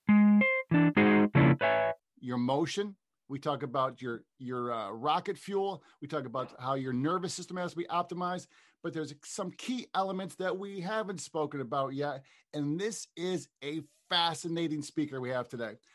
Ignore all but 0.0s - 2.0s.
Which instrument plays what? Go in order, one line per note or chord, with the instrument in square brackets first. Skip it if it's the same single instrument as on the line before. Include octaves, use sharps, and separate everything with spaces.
[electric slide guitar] G#3
C5
E3 D4
G#3 D#4 F#4 G#4 C5
C#3 F3 A#3 C#4 D4 E4
B4 C#5 E5 G#5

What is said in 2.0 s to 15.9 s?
your motion, we talk about your your uh, rocket fuel. We talk about how your nervous system has to be optimized. But there's some key elements that we haven't spoken about yet, and this is a fascinating speaker we have today.